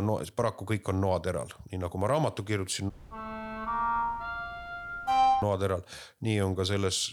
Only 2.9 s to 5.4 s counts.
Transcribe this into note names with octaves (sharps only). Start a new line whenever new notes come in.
A3
A#3
F5
C4 G5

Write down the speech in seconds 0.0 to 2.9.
no,, paraku kõik on noateral, nii nagu ma raamatu kirjutasin